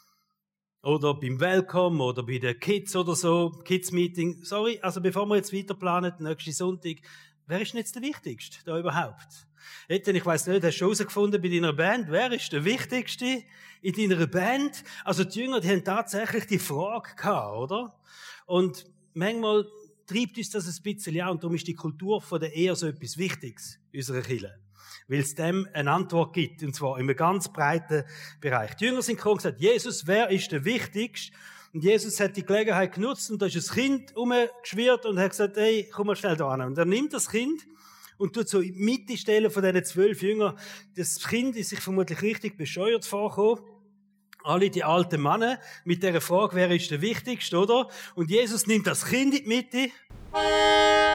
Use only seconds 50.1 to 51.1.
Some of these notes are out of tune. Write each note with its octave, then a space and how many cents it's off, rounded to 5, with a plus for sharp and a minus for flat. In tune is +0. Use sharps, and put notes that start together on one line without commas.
D#4 +0 G#4 +0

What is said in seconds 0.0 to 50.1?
Oder beim Welcome oder bei den Kids oder so, Kids-Meeting. Sorry, also bevor wir jetzt weiter planen, nächsten Sonntag, wer ist denn jetzt der Wichtigste da überhaupt? Hätte, ich weiß nicht, hast du herausgefunden bei deiner Band, wer ist der Wichtigste in deiner Band? Also die Jünger, die haben tatsächlich die Frage gehabt, oder? Und manchmal treibt uns das ein bisschen an und darum ist die Kultur von der Ehe so etwas Wichtiges unserer Kirche. Weil es dem eine Antwort gibt, und zwar in einem ganz breiten Bereich. Die Jünger sind gekommen und gesagt, Jesus, wer ist der Wichtigste? Und Jesus hat die Gelegenheit genutzt und da ist ein Kind umgeschwirrt und hat gesagt, hey, komm mal schnell da an. Und er nimmt das Kind und tut so in die Mitte stellen von diesen zwölf Jüngern. Das Kind ist sich vermutlich richtig bescheuert vorgekommen. Alle die alten Männer mit der Frage, wer ist der Wichtigste, oder? Und Jesus nimmt das Kind in die Mitte